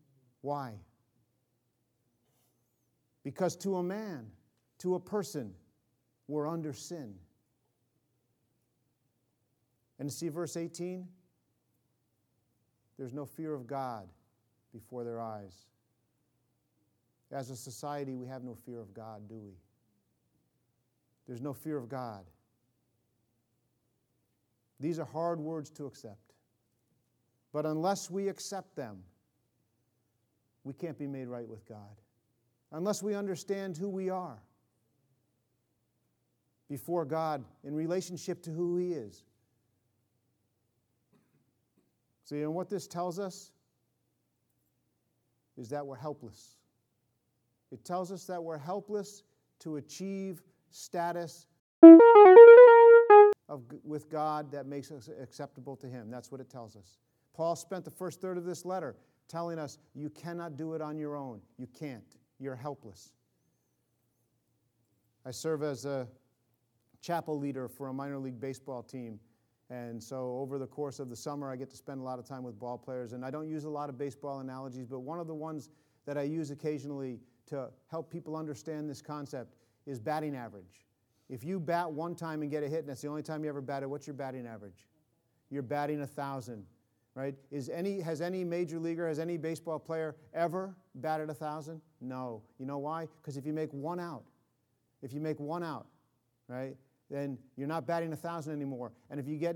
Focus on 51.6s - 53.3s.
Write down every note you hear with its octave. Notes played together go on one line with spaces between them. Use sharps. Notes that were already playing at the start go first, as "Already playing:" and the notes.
E4
A#4
G#4
F#4
A#4
A#4
B4
A#4
G#4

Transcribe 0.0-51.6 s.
Why? Because to a man, to a person, we're under sin. And see verse 18? There's no fear of God before their eyes. As a society, we have no fear of God, do we? There's no fear of God. These are hard words to accept. But unless we accept them, we can't be made right with God. Unless we understand who we are before God in relationship to who He is. See, and what this tells us is that we're helpless. It tells us that we're helpless to achieve status